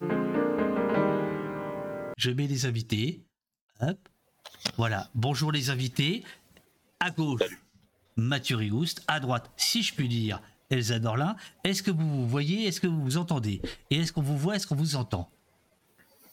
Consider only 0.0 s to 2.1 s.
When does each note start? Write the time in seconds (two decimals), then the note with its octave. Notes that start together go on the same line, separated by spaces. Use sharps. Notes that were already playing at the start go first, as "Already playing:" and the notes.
Already playing: D3 F3
0.10 G#3 C4
0.34 A#3 D4
0.58 G#3 C4
0.76 G3 A#3
0.89 G#3
0.94 D#3 G3